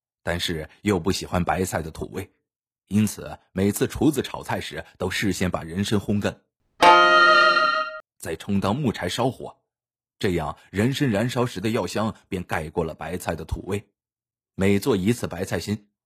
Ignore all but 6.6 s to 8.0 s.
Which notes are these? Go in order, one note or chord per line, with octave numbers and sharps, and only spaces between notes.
F3 D#5 F6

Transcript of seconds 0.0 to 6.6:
但是又不喜欢白菜的土味，因此每次厨子炒菜时，都事先把人参烘干，